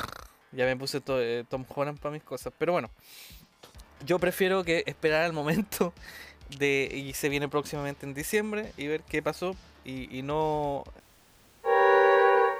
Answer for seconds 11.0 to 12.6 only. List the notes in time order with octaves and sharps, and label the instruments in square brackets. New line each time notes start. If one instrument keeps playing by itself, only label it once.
[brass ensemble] G4 B4 G5 [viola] A#4 C#5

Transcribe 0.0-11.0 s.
Ya me puse to- eh, Tom Holland para mis cosas. Pero bueno. Yo prefiero que esperar al momento de y se viene próximamente en diciembre y ver qué pasó y, y no